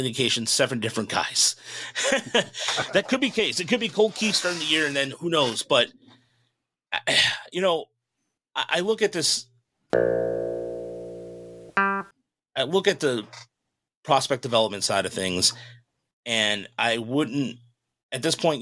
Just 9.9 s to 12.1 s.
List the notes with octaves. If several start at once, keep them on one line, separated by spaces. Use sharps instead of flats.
A#1
G3